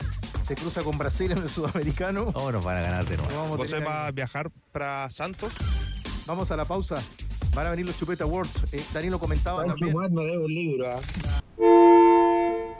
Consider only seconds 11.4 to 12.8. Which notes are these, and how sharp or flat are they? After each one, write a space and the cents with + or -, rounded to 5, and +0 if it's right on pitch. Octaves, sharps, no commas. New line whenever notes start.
F4 -30 A4 +40